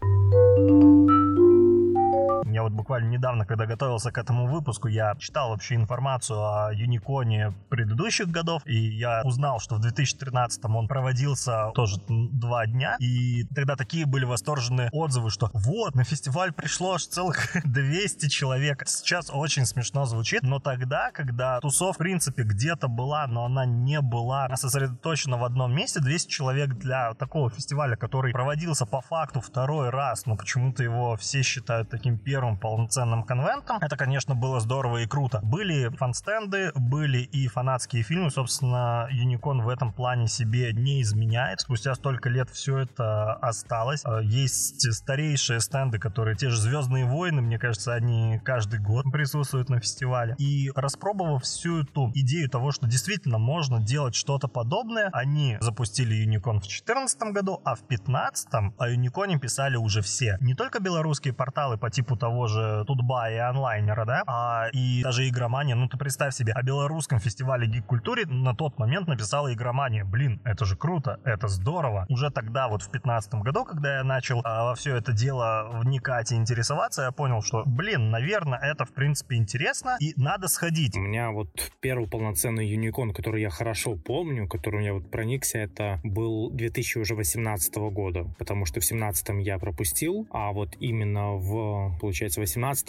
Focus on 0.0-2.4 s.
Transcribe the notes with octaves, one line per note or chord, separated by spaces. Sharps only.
G2
B4
D4
D4
D4
E6
F4
B3
G5
C#5
D6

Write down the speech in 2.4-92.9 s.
Я вот буквально недавно, когда готовился к этому выпуску, я читал вообще информацию о Юниконе предыдущих годов, и я узнал, что в 2013 он проводился тоже два дня, и тогда такие были восторженные отзывы, что вот, на фестиваль пришло аж целых 200 человек. Сейчас очень смешно звучит, но тогда, когда тусов, в принципе, где-то была, но она не была сосредоточена в одном месте, 200 человек для такого фестиваля, который проводился по факту второй раз, но почему-то его все считают таким первым полноценным конвентом, это, конечно, было здорово и круто. Были фан-стенды, были и фанатские фильмы, собственно, Юникон в этом плане себе не изменяет. Спустя столько лет все это осталось. Э, есть старейшие стенды, которые те же Звездные войны, мне кажется, они каждый год присутствуют на фестивале. И распробовав всю эту идею того, что действительно можно делать что-то подобное, они запустили Юникон в 2014 году, а в 2015 о Юниконе писали уже все. Не только белорусские порталы по типу того же Тутба и онлайнера, да, а и даже игромания. Ну ты представь себе, о белорусском фестивале гик-культуре на тот момент написала игромания. Блин, это же круто, это здорово. Уже тогда, вот в 2015 году, когда я начал а, во все это дело вникать и интересоваться, я понял, что, блин, наверное, это в принципе интересно и надо сходить. У меня вот первый полноценный юникон, который я хорошо помню, которым я вот проникся, это был 2018 года, потому что в 17 я пропустил, а вот именно в, получается, 18